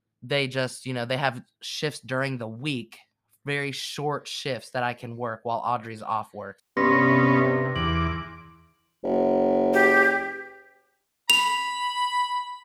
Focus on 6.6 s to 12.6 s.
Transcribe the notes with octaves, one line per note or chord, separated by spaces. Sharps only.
G2 C3 B3 C#4 C6 A#6
E2 D6 F#7
F#1
G4
B5 F7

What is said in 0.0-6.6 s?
they just, you know, they have shifts during the week, very short shifts that I can work while Audrey's off work.